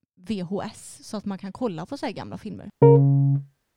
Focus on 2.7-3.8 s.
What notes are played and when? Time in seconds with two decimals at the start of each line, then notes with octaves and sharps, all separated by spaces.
2.82 C#3 A#4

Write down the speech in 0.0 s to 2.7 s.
VHS så att man kan kolla på så här gamla filmer?